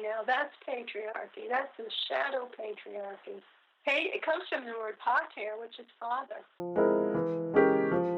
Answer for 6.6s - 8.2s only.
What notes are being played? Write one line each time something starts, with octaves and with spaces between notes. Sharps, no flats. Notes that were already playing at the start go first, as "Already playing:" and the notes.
Already playing: F3
G#3 C4 E4 A#4
E3
G#3 C#4 G4 A#4
F3